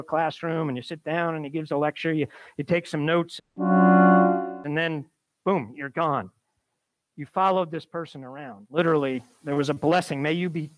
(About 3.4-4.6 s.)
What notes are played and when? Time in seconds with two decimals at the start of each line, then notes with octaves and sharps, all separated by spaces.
3.59 F#3 C#4 D4 F4 F#4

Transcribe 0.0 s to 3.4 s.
a classroom and you sit down and he gives a lecture, you, you take some notes,